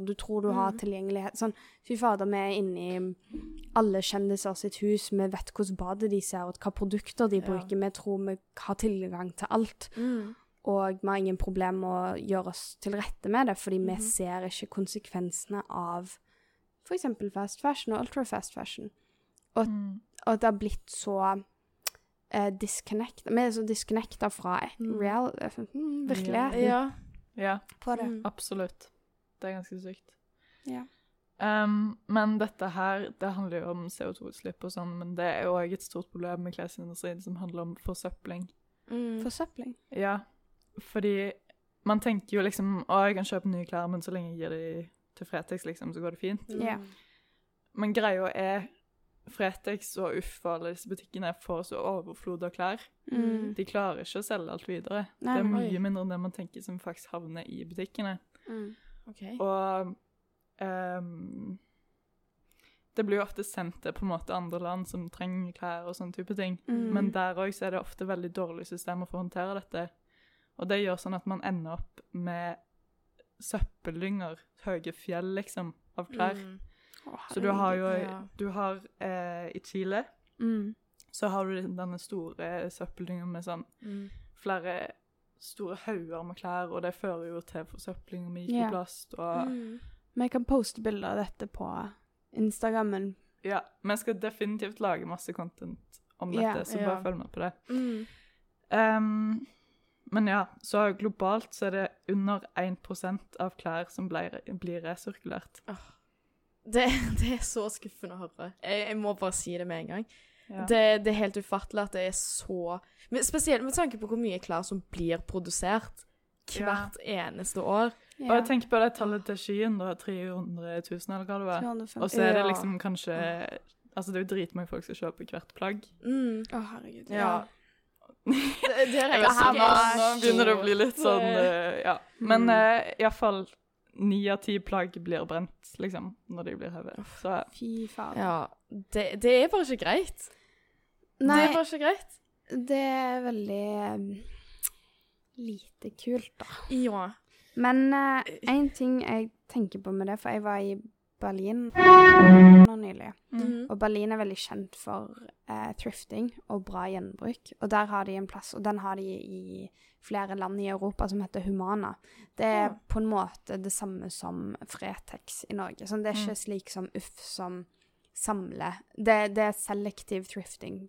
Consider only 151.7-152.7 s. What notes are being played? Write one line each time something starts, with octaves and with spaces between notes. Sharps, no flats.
F#4
F#3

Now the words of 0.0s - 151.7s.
Du tror du har Mm. tilgjengelighet. Sånn, fy fader, vi er inne i alle kjendiser sitt hus. Vi vet hvordan badet de ser ut, hva produkter de Ja. bruker. Vi tror vi har tilgang til alt. Mm. Og vi har ingen problem med å gjøre oss til rette med det, fordi vi Mhm. ser ikke konsekvensene av f.eks. fast fashion og ultra fast fashion. Mm. Og at det har blitt så eh, disconnect Vi er så disconnecta fra Mm. real, eh, mm, virkeligheten Ja. Ja, på det. Mm. absolutt. Det er ganske sykt. Ja. Um, men dette her, det handler jo om CO2-utslipp og sånn, men det er jo òg et stort problem med klesindustrien som handler om forsøpling. Mm. Forsøpling. Ja, fordi man tenker jo liksom å, jeg kan kjøpe nye klær, men så lenge jeg gir de til Fretex, liksom, så går det fint. Mm. Yeah. Men greia er Fretex og Uff og alle disse butikkene får så overflod av klær. Mm. De klarer ikke å selge alt videre. Nei, det er nei. mye mindre enn det man tenker som faktisk havner i butikkene. Mm. Okay. Og um, det blir jo ofte sendt til på en måte andre land som trenger klær og sånne type ting. Mm. Men der òg er det ofte veldig dårlige systemer for å håndtere dette. Og det gjør sånn at man ender opp med søppellynger, høye fjell, liksom, av klær. Mm. Så du har jo. Du har eh, I Chile mm. så har du denne store søppeldynga med sånn Mm. flere store hauger med klær, og det fører jo til forsøpling og mikroplast og Mm. jeg kan poste bilder av dette på Instagrammen. Ja, men jeg skal definitivt lage masse content om dette, dette, så bare bare følg med på det. Mm. Um, men ja, så globalt så er det under 1% av klær som blir, blir resirkulert. Det, det er så skuffende å høre. Jeg, jeg må bare si det med en gang. Ja. Det, det er helt ufattelig at det er så men Spesielt med tanke på hvor mye klær som blir produsert hvert eneste år. Og jeg tenker på det tallet til skyen, da. 300 000, eller hva det var. Og så er det liksom kanskje Altså, det er jo dritmange folk som kjøper hvert plagg. Mm. Å, herregud. Ja. Det, det er Jeg vet her nå begynner det å bli litt sånn uh, eh, Ja. Men uh, iallfall ni av ti plagg blir brent, liksom, når de blir hevet. Så Fy faen. Ja. Det, det er bare ikke greit. Nei, Det er bare ikke greit. det er veldig um, lite kult, da. Ja. Men én ting jeg tenker på med det, for jeg var i Berlin